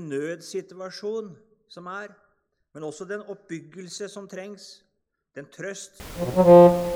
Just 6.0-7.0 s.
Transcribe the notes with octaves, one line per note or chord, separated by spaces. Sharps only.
F3
B2
E2
F#3
F3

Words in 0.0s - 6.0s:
nødsituasjon som er, men også den oppbyggelse som trengs, den trøst